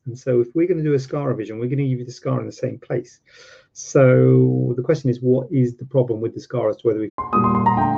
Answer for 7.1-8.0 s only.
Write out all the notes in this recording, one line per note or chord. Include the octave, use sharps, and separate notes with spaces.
C6
A#2 G3 A#3 D#6
C6
C6
A#5
D3 A3 G5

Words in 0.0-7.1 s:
And so if we're going to do a scar revision, we're going to give you the scar in the same place. So the question is, what is the problem with the scar as to whether we